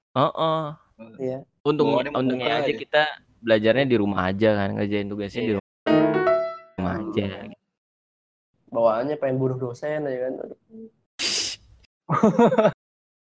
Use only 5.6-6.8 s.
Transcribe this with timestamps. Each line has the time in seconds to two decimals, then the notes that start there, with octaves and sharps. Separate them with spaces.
5.86 D#3 A3 D#4
6.00 E4
6.14 F#4
6.27 E5